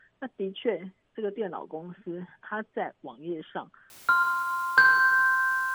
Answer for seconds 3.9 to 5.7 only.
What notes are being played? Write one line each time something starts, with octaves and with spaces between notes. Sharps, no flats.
C6 F6
C6 F6 G6